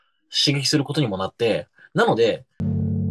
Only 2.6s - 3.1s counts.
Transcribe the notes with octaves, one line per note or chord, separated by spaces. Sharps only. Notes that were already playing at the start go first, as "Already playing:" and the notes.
Already playing: G2 D3 F#3 A3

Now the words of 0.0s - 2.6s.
刺激することにもなって、なので、